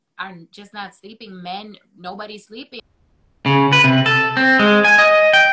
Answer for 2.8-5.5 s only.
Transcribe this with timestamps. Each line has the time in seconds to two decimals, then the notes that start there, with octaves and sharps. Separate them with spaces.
3.46 C#3
3.73 B4
3.84 C3
4.06 A4
4.37 C4
4.59 G#3
4.85 G#5
4.98 D#5
5.33 G5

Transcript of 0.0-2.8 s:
are just not sleeping. Men, nobody's sleeping.